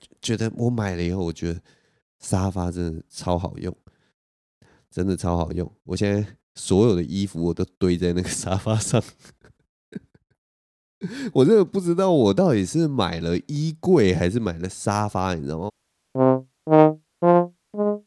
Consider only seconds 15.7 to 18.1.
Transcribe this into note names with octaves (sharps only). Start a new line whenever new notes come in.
C3
D#3
F3
G#3